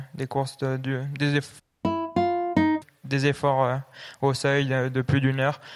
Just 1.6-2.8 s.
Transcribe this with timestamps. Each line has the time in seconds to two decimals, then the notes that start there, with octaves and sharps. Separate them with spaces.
1.85 E4
2.16 F4
2.56 D#4